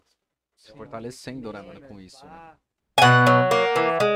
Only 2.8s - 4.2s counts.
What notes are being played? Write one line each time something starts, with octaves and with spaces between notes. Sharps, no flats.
G#5
B2 F#5
F#3
A#3
E3
G#3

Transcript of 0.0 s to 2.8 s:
Se É fortalecendo, né, mano, com isso, né?